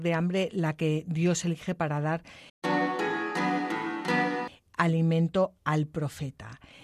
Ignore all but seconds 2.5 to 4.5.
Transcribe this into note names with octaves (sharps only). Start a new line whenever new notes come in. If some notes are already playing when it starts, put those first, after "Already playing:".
F#3 B3 D4
A2 G#4
F#3 B3 D4
A2
F#3 B3 D4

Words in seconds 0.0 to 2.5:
de hambre la que Dios elige para dar